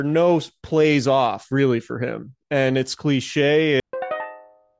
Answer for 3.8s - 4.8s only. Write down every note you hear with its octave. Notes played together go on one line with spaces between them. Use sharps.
C5
F#5
D#5
A5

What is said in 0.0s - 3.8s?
are no plays off really for him. And it's cliche